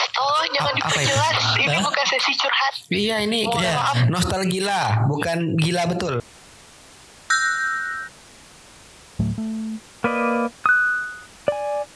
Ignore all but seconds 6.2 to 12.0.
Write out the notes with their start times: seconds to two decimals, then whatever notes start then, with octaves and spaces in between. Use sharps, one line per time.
7.30 E6 F#6 G6 A#6
9.19 D2 A2 F#3 A3
9.38 A3
10.04 A#3 B4 D5 D#5
10.66 D#6 F#6
11.48 D5 G#5